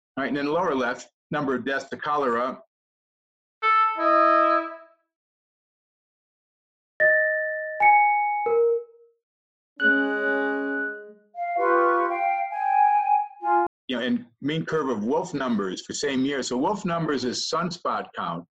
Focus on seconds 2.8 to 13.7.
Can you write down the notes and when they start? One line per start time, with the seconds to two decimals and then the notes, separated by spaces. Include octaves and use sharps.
3.63 A4
3.98 E4 D#5
7.00 D#5 A6 A#6
7.80 G#5 C#7
8.46 A#4
9.80 G#3 C#4 F#6
11.34 F5
11.57 F4 G4 B4 C#6
12.07 F5 G5
12.49 G5 G#5
13.41 F4 G#5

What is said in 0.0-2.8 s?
Right, and then lower left, number of deaths to cholera,